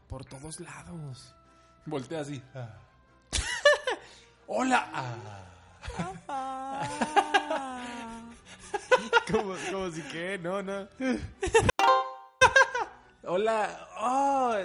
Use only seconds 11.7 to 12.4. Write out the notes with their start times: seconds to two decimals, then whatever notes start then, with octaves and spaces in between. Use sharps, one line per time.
11.79 G4
11.83 A#4
11.87 C5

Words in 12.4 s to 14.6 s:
¡Hola! ¡Oh!